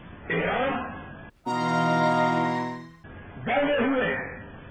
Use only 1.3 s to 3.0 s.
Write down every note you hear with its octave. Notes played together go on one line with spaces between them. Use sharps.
B2 E3 D#4 D#5 F5 A#5 C6 A#6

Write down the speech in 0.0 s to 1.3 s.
احرام